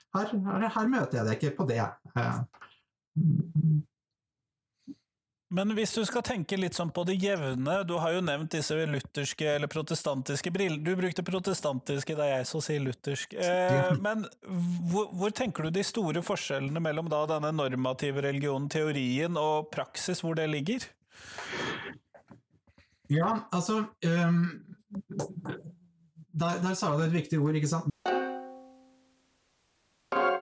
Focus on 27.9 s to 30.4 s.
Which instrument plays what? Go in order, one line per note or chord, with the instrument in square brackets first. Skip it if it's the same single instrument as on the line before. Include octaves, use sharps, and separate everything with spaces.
[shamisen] C4 F#4
[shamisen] C#3 F#3 [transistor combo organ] C5 C#5 F5